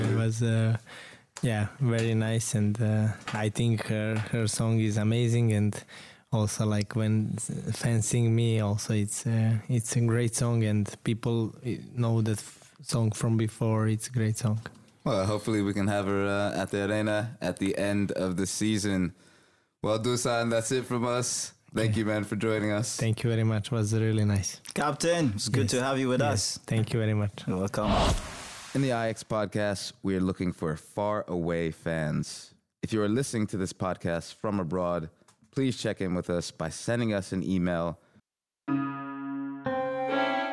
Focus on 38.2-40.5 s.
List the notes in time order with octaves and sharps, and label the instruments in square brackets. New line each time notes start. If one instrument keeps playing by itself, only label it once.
[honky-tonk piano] C#3 D#6
[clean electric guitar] C4 [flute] G5
[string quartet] C#4 D4 E4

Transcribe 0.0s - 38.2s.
It was, uh, yeah, very nice, and uh, I think her her song is amazing, and also like when fans sing me, also it's uh, it's a great song, and people know that song from before. It's a great song. Well, hopefully we can have her uh, at the arena at the end of the season. Well, Dusan, that's it from us. Thank you, man, for joining us. Thank you very much. It was really nice. Captain, it's good yes. to have you with yes. us. Thank you very much. You're welcome. In the Ajax podcast, we are looking for far away fans. If you are listening to this podcast from abroad, please check in with us by sending us an email